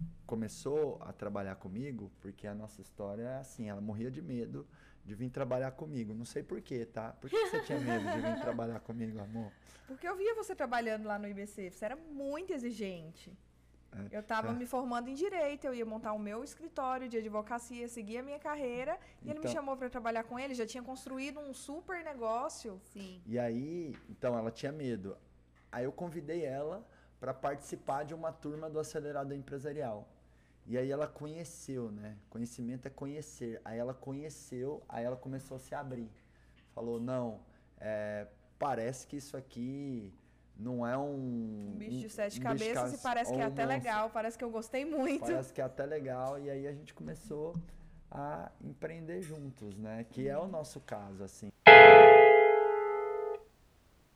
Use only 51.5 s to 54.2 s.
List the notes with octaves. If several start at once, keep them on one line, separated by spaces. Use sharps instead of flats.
G#4 A4 B4 E5 F5 G#5